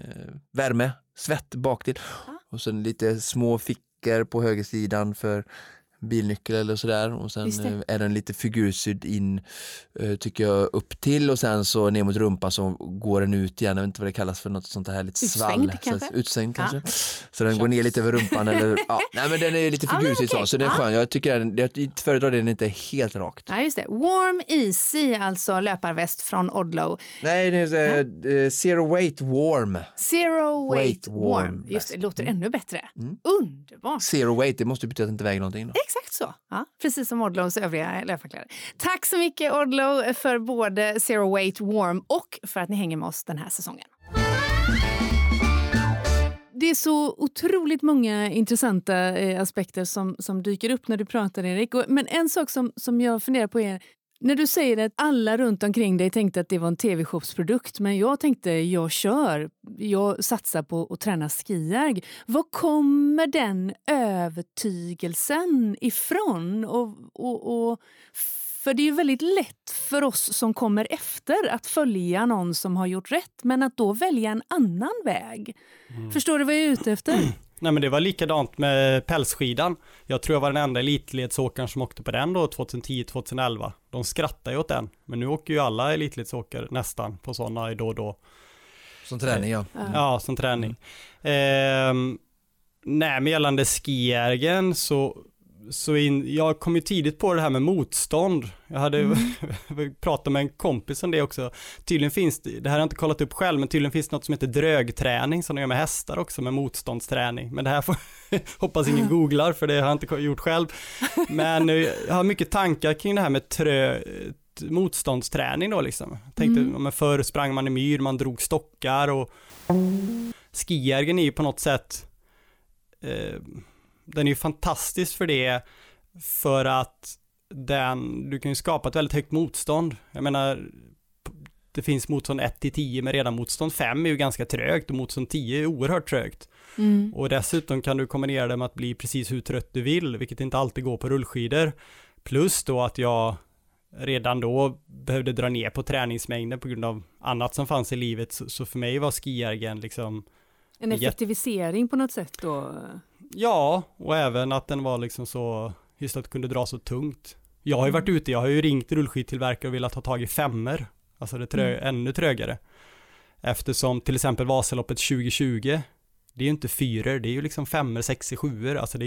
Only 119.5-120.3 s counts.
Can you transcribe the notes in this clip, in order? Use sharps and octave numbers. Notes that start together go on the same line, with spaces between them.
F3
F#3
G3
A#3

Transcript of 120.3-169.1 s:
skijärgen är ju på något sätt eh, den är ju fantastisk för det för att den, du kan ju skapa ett väldigt högt motstånd. Jag menar, det finns motstånd 1 till 10 men redan motstånd 5 är ju ganska trögt och motstånd 10 är oerhört trögt. Mm. Och dessutom kan du kombinera det med att bli precis hur trött du vill, vilket inte alltid går på rullskidor. Plus då att jag redan då behövde dra ner på träningsmängden på grund av annat som fanns i livet. Så, så för mig var skijärgen liksom En effektivisering på något sätt då? Ja, och även att den var liksom så, just att kunde dra så tungt. Jag har ju varit ute, jag har ju ringt rullskidtillverkare och velat ha tag i femmer. Alltså det trö, mm. ännu trögare. Eftersom till exempel Vasaloppet 2020, det är ju inte fyror, det är ju liksom femmer, sexor, sjuor, alltså det är